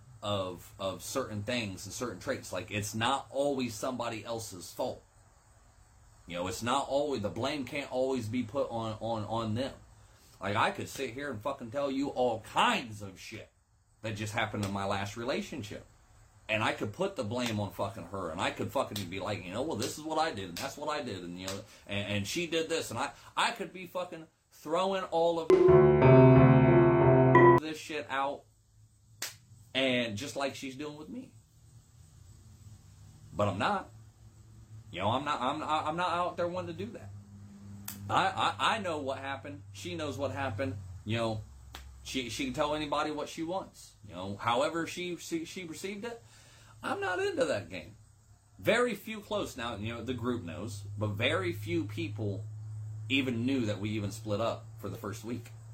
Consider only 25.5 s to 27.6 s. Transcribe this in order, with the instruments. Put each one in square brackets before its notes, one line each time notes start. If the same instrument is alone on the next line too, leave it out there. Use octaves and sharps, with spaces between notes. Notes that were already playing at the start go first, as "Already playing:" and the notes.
Already playing: [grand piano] F3 [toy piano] F#4
[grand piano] D2
C3
D2
F3
C3
[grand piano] F3 [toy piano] F4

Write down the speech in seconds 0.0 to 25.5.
of of certain things and certain traits. Like it's not always somebody else's fault. You know, it's not always the blame can't always be put on on on them. Like I could sit here and fucking tell you all kinds of shit that just happened in my last relationship. And I could put the blame on fucking her, and I could fucking be like, you know, well, this is what I did, and that's what I did, and you know, and, and she did this, and I, I could be fucking throwing all of